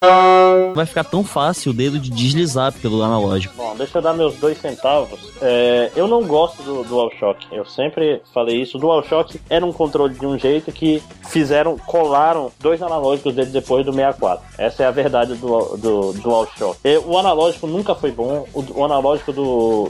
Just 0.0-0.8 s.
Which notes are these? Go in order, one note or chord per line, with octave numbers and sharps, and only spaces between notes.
F#3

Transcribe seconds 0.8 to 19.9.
vai ficar tão fácil o dedo de deslizar pelo analógico. Bom, deixa eu dar meus dois centavos. É, eu não gosto do DualShock. Eu sempre falei isso. O DualShock era um controle de um jeito que fizeram, colaram dois analógicos dele depois do 64. Essa é a verdade do, do, DualShock. O analógico nunca foi bom. O, o analógico do,